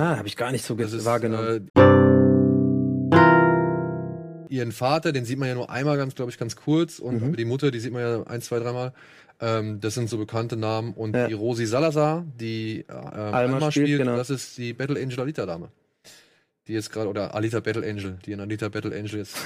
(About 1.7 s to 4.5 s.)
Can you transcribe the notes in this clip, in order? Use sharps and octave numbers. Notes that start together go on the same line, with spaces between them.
G2 C3 D5
E3 F4 A#4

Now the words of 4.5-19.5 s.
äh, ihren Vater, den sieht man ja nur einmal ganz, glaube ich, ganz kurz. Und Mhm. die Mutter, die sieht man ja ein, zwei, dreimal. Ähm, das sind so bekannte Namen. Und Ja. die Rosi Salazar, die äh, Alma, spielt, spielt, genau. das ist die Battle Angel Alita Dame. Die jetzt gerade, oder Alita Battle Angel, die in Alita Battle Angel jetzt.